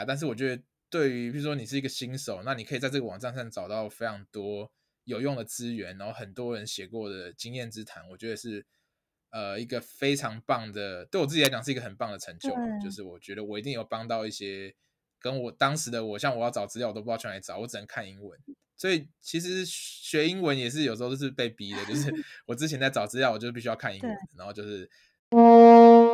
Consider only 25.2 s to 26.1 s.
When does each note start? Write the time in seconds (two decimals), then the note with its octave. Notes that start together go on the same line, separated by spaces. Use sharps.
25.34 A#3